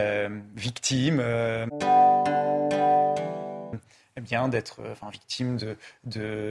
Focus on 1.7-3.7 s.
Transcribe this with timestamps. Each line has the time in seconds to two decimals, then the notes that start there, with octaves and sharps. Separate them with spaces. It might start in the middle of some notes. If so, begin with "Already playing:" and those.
Already playing: D3
1.80 G3 B3
2.25 D3
2.71 G3 B3
3.16 E3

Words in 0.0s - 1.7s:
victimes